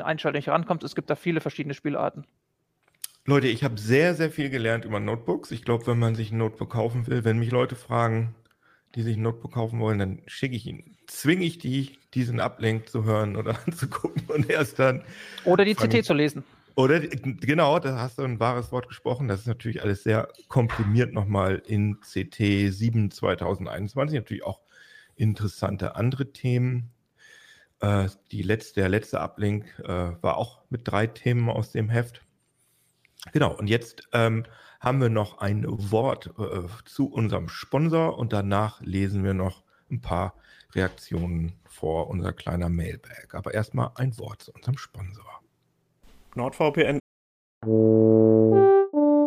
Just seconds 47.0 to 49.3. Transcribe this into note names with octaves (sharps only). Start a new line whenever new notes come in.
A2
G4
D4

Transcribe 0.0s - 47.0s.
den Einschalter nicht rankommst. Es gibt da viele verschiedene Spielarten. Leute, ich habe sehr, sehr viel gelernt über Notebooks. Ich glaube, wenn man sich ein Notebook kaufen will, wenn mich Leute fragen, die sich ein Notebook kaufen wollen, dann schicke ich ihnen, zwinge ich die, diesen Ablink zu hören oder anzugucken und erst dann. Oder die CT zu lesen. Oder genau, da hast du ein wahres Wort gesprochen. Das ist natürlich alles sehr komprimiert nochmal in CT 7 2021. Natürlich auch interessante andere Themen. Äh, die letzte, der letzte Ablink äh, war auch mit drei Themen aus dem Heft. Genau, und jetzt ähm, haben wir noch ein Wort äh, zu unserem Sponsor und danach lesen wir noch ein paar Reaktionen vor unser kleiner Mailbag. Aber erstmal ein Wort zu unserem Sponsor. NordVPN